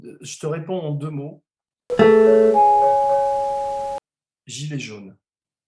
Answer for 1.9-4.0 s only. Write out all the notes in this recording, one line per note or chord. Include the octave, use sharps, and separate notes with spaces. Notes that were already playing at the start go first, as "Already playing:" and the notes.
Already playing: B4
A3 G#4
C#5
G#5
C#5
C#5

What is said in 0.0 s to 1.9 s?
je te réponds en deux mots.